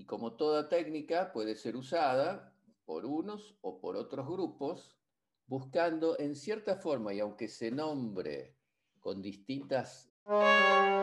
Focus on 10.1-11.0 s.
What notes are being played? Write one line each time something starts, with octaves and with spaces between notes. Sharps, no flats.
G#3
C#5
G3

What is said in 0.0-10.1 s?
como toda técnica puede ser usada por unos o por otros grupos, buscando en cierta forma, y aunque se nombre con distintas,